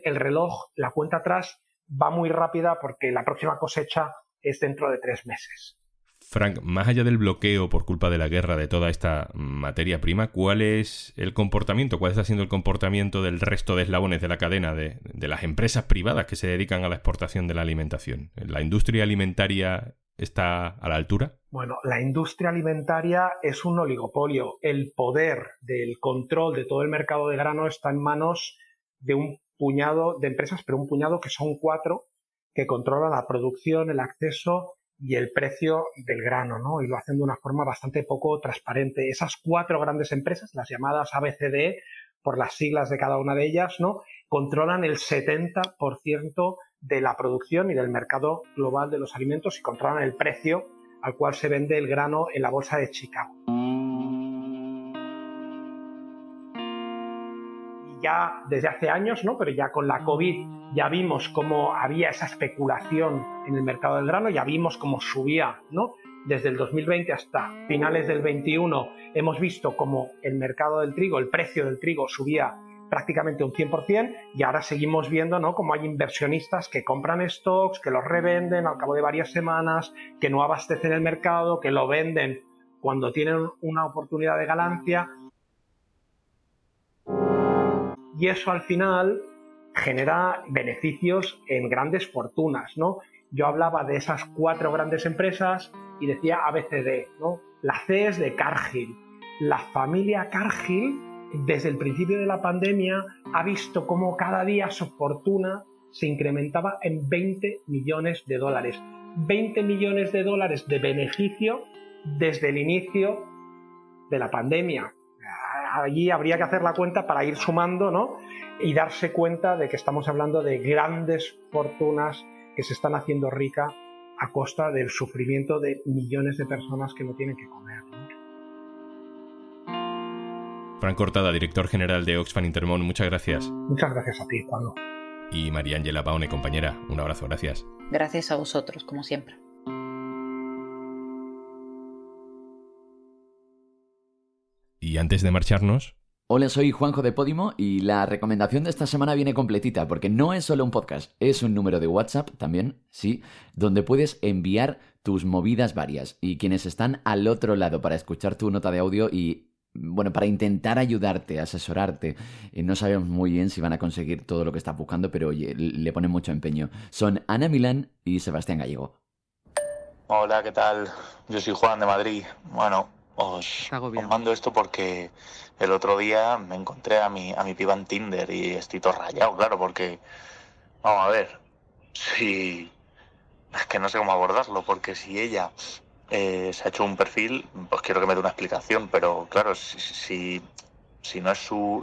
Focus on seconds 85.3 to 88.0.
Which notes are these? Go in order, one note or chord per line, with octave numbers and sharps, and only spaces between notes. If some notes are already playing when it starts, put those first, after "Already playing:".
F#2 C3 D#3 G3 F4 G#4